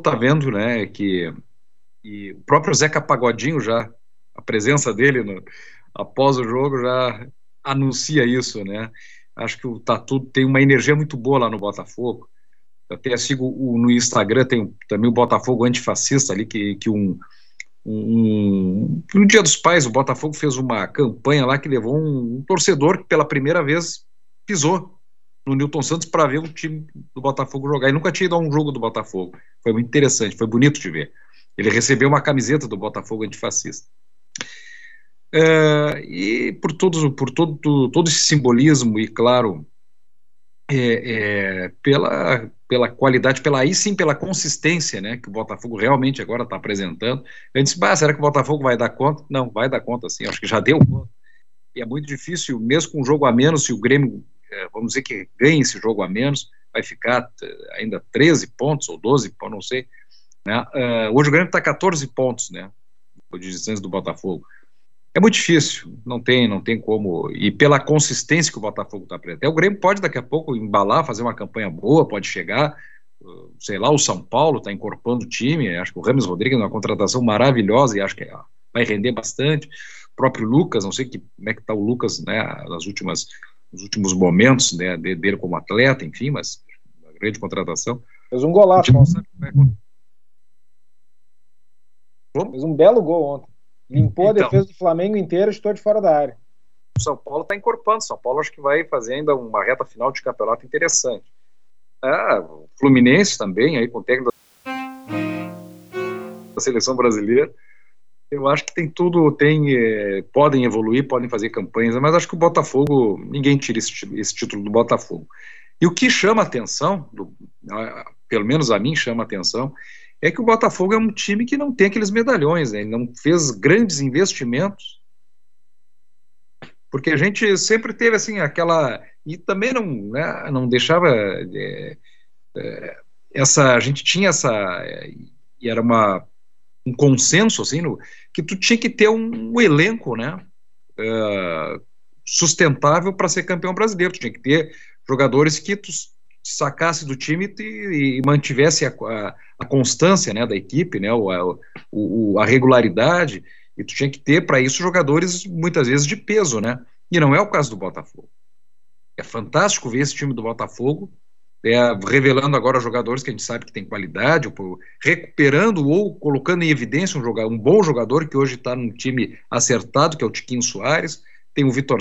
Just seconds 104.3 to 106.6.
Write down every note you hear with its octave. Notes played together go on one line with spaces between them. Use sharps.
C4
A2 F3 D#4
A2 F3 F#4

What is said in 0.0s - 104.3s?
está vendo, né, que o próprio Zeca Pagodinho já, a presença dele no, após o jogo já anuncia isso, né? Acho que o Tatu tem uma energia muito boa lá no Botafogo. Eu até sigo o, no Instagram, tem também o Botafogo antifascista ali, que, que um, um, no Dia dos Pais, o Botafogo fez uma campanha lá que levou um, um torcedor que pela primeira vez pisou no Newton Santos para ver o time do Botafogo jogar. E nunca tinha ido a um jogo do Botafogo. Foi muito interessante, foi bonito de ver. Ele recebeu uma camiseta do Botafogo antifascista. É, e por, todos, por todo, todo esse simbolismo e, claro, é, é, pela, pela qualidade, pela aí sim pela consistência né, que o Botafogo realmente agora está apresentando. Gente disse, será que o Botafogo vai dar conta? Não, vai dar conta sim, acho que já deu conta. E é muito difícil, mesmo com um jogo a menos, se o Grêmio, vamos dizer que ganhe esse jogo a menos, vai ficar é, ainda 13 pontos ou 12 pontos, não sei, né? Uh, hoje o Grêmio está 14 pontos, né? De distância do Botafogo. É muito difícil, não tem, não tem como. E pela consistência que o Botafogo está apresentando. O Grêmio pode daqui a pouco embalar, fazer uma campanha boa, pode chegar. Uh, sei lá, o São Paulo está incorporando o time. Acho que o Ramos Rodrigues é uma contratação maravilhosa e acho que vai render bastante. O próprio Lucas, não sei que, como é que está o Lucas né, nas últimas, nos últimos momentos né, dele como atleta, enfim, mas uma grande contratação. Fez um golaço. Como? Fez um belo gol ontem. Limpou então, a defesa do Flamengo inteira e estou de fora da área. O São Paulo está encorpando. São Paulo acho que vai fazer ainda uma reta final de campeonato interessante. Ah, o Fluminense também, aí com o técnico